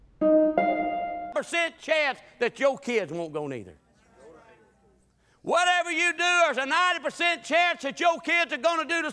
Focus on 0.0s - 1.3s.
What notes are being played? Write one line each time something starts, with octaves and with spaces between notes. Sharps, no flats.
D#4
F5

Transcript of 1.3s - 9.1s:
percent chance that your kids won't go neither. Whatever you do, there's a 90% chance that your kids are going to do the